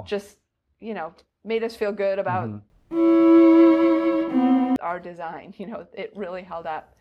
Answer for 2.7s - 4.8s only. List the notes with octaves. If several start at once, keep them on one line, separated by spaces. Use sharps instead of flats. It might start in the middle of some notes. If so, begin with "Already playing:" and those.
E4 C#5
B3 C4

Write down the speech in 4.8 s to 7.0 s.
our design. You know, it really held up.